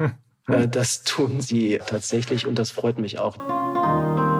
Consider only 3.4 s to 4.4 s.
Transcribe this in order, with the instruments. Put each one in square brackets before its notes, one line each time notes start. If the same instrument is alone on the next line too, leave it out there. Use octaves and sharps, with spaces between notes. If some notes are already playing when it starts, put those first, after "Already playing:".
Already playing: [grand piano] C3 F3 [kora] C#4
[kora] F4
F4
[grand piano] D#2 D#3 G3 A#3 [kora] D#4
[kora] C4